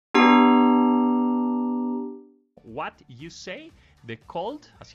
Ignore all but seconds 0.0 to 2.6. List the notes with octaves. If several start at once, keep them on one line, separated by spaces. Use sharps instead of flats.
B3 D4 G4 A#5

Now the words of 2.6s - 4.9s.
What You Say de Cold, así